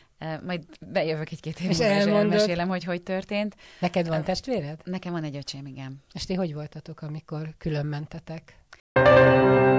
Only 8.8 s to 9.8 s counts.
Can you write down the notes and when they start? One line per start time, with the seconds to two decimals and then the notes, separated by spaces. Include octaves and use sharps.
8.96 C3 C5
9.06 D5
9.12 C3 C5
9.26 C3
9.42 G3
9.57 C3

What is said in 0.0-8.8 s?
Majd bejövök egy-két év és, és elmesélem, hogy hogy történt. Neked van testvéred? Nekem van egy öcsém, igen. És ti hogy voltatok, amikor külön mentetek?